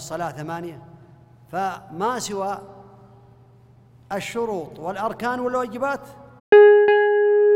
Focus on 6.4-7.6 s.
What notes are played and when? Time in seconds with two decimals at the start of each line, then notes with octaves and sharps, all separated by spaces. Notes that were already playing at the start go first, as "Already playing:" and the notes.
6.52 G#4
6.88 G#4